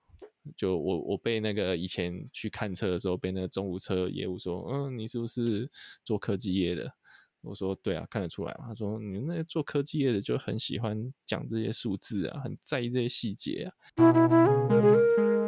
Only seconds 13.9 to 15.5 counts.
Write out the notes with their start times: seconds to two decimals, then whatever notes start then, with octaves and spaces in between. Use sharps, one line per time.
13.98 B2 E4
14.14 E4
14.30 E4
14.46 C#3 G#4
14.70 G#3 A#4
14.82 G#4
14.94 A#4
15.17 G#3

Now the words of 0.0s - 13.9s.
就我我被那个以前去看车的时候，被那个中古车业务说，嗯，你是不是做科技业的？我说对啊，看得出来嘛。他说你那个做科技业的就很喜欢讲这些数字啊，很在意这些细节啊。